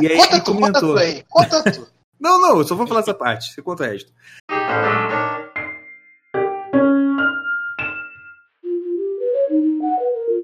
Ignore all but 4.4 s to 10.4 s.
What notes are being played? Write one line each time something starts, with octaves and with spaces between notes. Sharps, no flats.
D#4 G4 G#4
A1 C#4 C5 F#5
F#3 G#3 A3 C#4 D4
D#3 D4 C#5
C7
G4
C#4
F6
E7
F4
F4
G4
B4
C#5
D#4
D#4
F#5
B4
A#4
F4